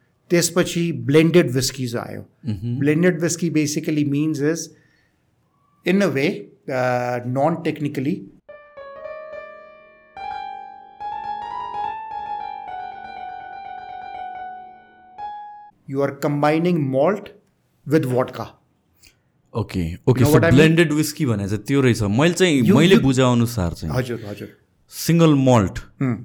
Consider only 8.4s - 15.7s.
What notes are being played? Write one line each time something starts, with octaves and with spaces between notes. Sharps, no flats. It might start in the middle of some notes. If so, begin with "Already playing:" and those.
D5
C#5
D#5
D5
D5
G5
G#5
G5
G#5
A5
G#5
A#5
B5
A#5
G#5
A5
G#5
A5
G#5
G5
F#5
G5
F#5
G5
F#5
G5
F#5
G5
F#5
G5
F#5
G5
F#5
F#5
G#5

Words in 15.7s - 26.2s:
you are combining malt with vodka okay okay so blended whisky भने चाहिँ त्यो रहेछ। मैले चाहिँ मैले बुझाएअनुसार चाहिँ हजुर हजुर। सिङ्गल मल्ट